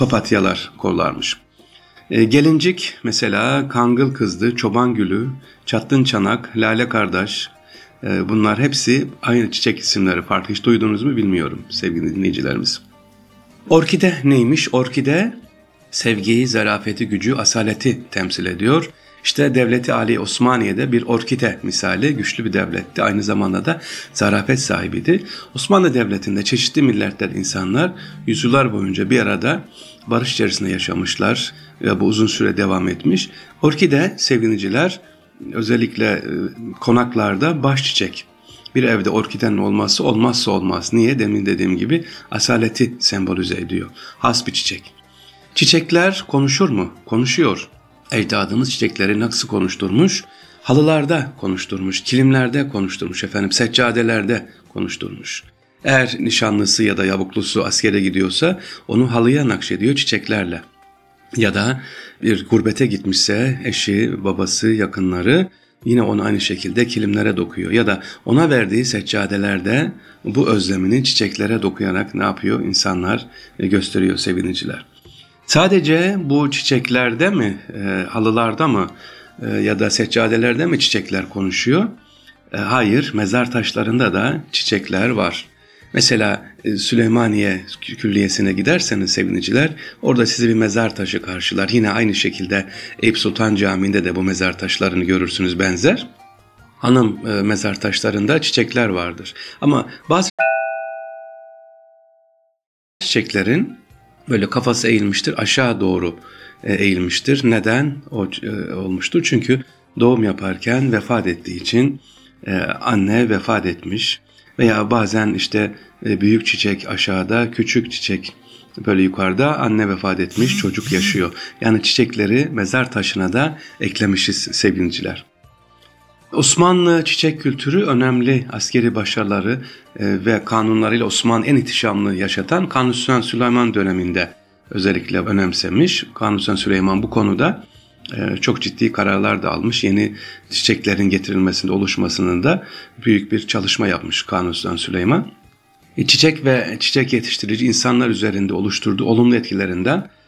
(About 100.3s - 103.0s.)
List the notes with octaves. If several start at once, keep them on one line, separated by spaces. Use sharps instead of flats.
E5 G5 F#6 D#7 E7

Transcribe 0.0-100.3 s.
papatyalar kollarmış. E, gelincik mesela kangıl kızdı, çoban gülü, çattın çanak, lale kardeş e, bunlar hepsi aynı çiçek isimleri farklı hiç duydunuz mu bilmiyorum sevgili dinleyicilerimiz. Orkide neymiş? Orkide sevgiyi, zarafeti, gücü, asaleti temsil ediyor. İşte Devleti Ali Osmaniye'de bir orkide misali güçlü bir devletti. Aynı zamanda da zarafet sahibiydi. Osmanlı Devleti'nde çeşitli milletler insanlar yüzyıllar boyunca bir arada barış içerisinde yaşamışlar ve bu uzun süre devam etmiş. Orkide sevgiliciler özellikle e, konaklarda baş çiçek. Bir evde orkidenin olması olmazsa olmaz. Niye? Demin dediğim gibi asaleti sembolize ediyor. Has bir çiçek. Çiçekler konuşur mu? Konuşuyor ecdadımız çiçekleri nasıl konuşturmuş? Halılarda konuşturmuş, kilimlerde konuşturmuş efendim, seccadelerde konuşturmuş. Eğer nişanlısı ya da yavuklusu askere gidiyorsa onu halıya nakşediyor çiçeklerle. Ya da bir gurbete gitmişse eşi, babası, yakınları yine onu aynı şekilde kilimlere dokuyor. Ya da ona verdiği seccadelerde bu özlemini çiçeklere dokuyarak ne yapıyor? İnsanlar e, gösteriyor seviniciler. Sadece bu çiçeklerde mi, e, halılarda mı e, ya da seccadelerde mi çiçekler konuşuyor? E, hayır, mezar taşlarında da çiçekler var. Mesela e, Süleymaniye Külliyesi'ne giderseniz seviniciler orada sizi bir mezar taşı karşılar. Yine aynı şekilde Eyüp Sultan Camii'nde de bu mezar taşlarını görürsünüz benzer. Hanım e, mezar taşlarında çiçekler vardır. Ama bazı